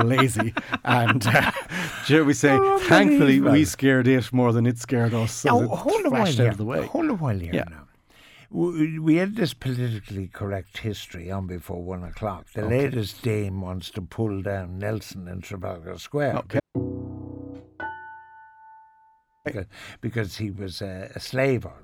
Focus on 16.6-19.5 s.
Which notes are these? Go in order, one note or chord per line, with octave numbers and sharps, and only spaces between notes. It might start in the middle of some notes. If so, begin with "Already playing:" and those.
B1 F#2 B2
A5 F#6